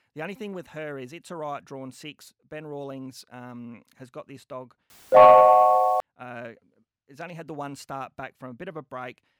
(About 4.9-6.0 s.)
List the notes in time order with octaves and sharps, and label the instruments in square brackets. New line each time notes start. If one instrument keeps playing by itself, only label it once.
[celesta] C5 D#5 F#5 A5 C#6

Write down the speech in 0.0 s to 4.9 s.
The only thing with her is it's a right drawn six. Ben Rawlings um, has got this dog.